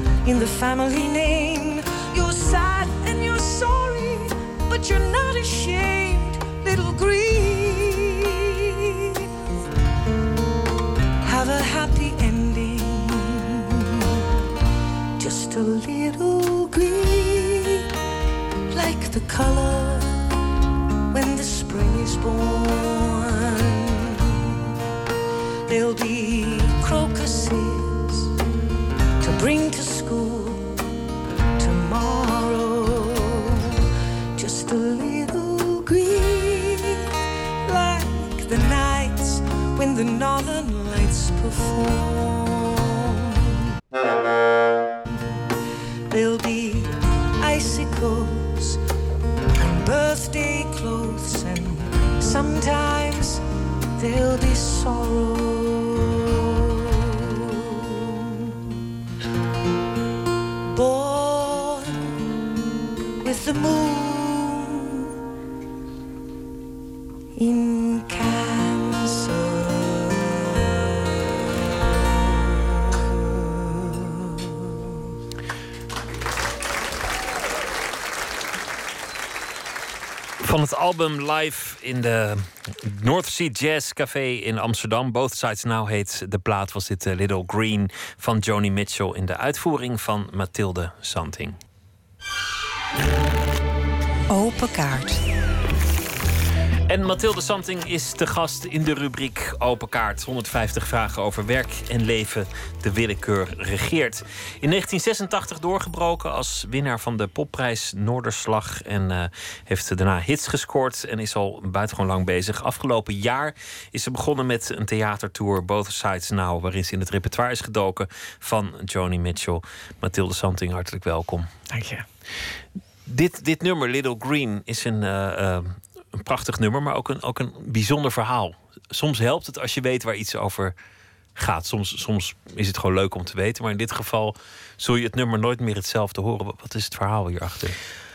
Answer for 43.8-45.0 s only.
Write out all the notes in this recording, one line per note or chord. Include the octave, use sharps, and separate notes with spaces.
C3
A#2
A#2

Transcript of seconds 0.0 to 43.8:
in the family name. You're sad and you're sorry, but you're not ashamed, little grief. Have a happy ending, just a little grief, like the color when the spring is born. There'll be crocuses bring to school tomorrow. Just a little green, like the nights when the northern lights perform.